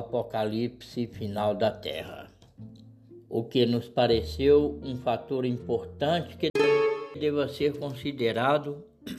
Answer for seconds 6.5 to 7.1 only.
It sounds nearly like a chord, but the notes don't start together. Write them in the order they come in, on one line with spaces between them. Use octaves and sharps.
G#4 A4 C#5